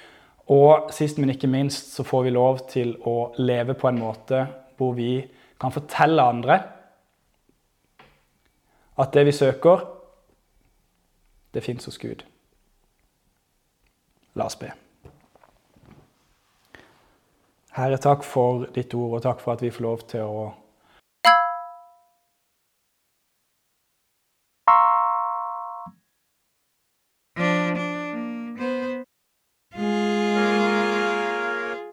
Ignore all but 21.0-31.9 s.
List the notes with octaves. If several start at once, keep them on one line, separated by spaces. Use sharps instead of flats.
F5 B5 E6 G#6
F5 A#5 C6 C#6 E6
F3 D4
D4
A#3
B3 C5
G#3 F4 G#4
A#3 A#4 C#5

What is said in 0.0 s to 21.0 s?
Og sist, men ikke minst, så får vi lov til å leve på en måte hvor vi kan fortelle andre at det vi søker, det fins hos Gud. La oss be. Herre, takk for ditt ord, og takk for at vi får lov til å